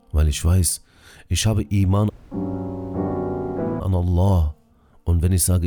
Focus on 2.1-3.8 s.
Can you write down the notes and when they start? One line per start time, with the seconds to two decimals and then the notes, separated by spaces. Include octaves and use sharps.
2.31 G2 F#3 C#4
2.94 F#2 D3 G3 B3 F#4
3.57 A2 E3 B3 E4